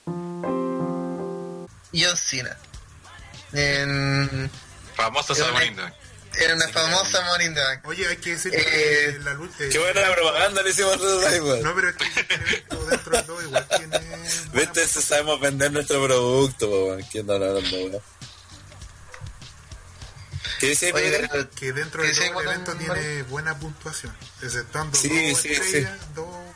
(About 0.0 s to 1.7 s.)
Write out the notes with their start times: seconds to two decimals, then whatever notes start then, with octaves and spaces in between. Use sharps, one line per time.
0.07 F3
0.43 C4 G4 C5
0.80 F3
1.16 C4 G4 C5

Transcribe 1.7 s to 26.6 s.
y John Cena. En, me- Lindo. en una famosa Bank. Oye, hay que decir Eh, que la lucha. eh, Qué buena propaganda le hicimos Rival. No, pero es que dentro de todo igual tiene. Viste, si sabemos vender nuestro producto. ¿Quién no hablando, weón? ¿Qué dice Oye, que dentro que de evento un- tiene buena puntuación, exceptuando Sí, dos sí, estrellas, dos